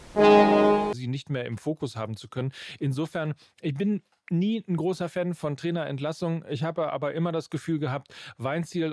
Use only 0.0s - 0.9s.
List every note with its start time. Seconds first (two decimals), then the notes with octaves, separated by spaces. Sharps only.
0.16 F#2 D#3 G#3
0.45 G#3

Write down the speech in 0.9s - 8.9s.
sie nicht mehr im Fokus haben zu können. Insofern, ich bin nie ein großer Fan von Trainerentlassung. Ich habe aber immer das Gefühl gehabt, Weinziel